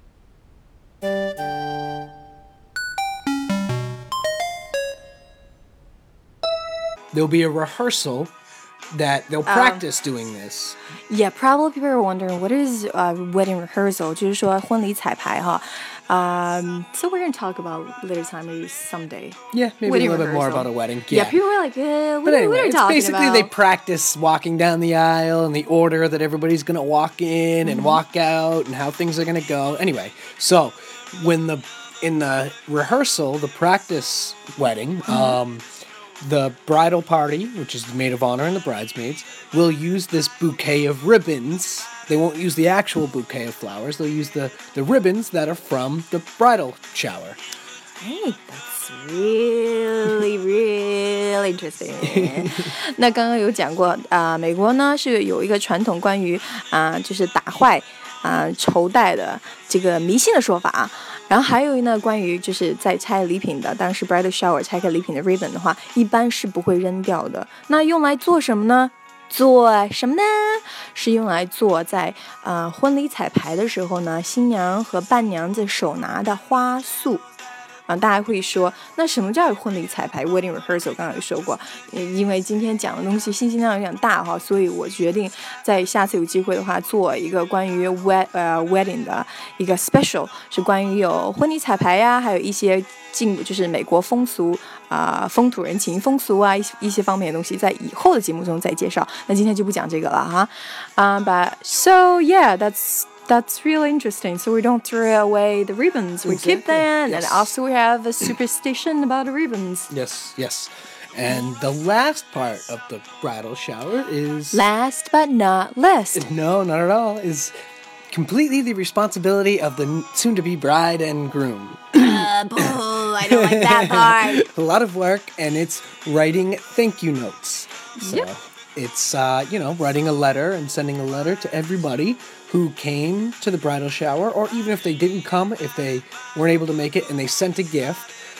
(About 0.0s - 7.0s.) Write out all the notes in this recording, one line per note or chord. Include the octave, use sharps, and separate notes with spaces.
G3 D5
D3 G5
F#6
G5
C#4
G3
B2
C6
D#5
F5
C#5
E5